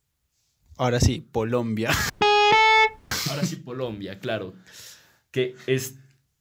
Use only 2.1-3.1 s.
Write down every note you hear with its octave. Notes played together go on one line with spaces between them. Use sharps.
G#4
A4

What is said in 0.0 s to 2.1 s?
Ahora sí, Colombia.